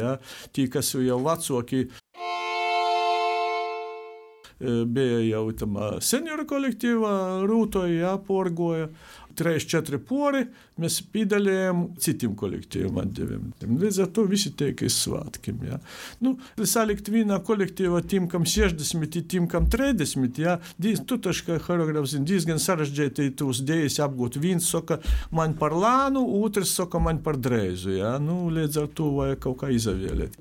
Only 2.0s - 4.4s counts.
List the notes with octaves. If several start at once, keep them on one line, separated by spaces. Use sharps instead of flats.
F4 A4